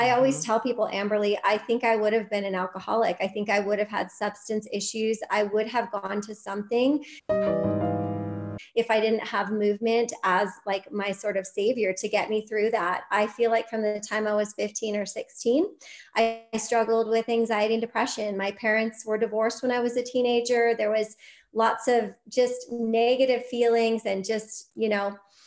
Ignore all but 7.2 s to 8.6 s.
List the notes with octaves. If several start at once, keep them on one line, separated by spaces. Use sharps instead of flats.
G3 D#5
E3 D5
G#2 D#5
E3 F5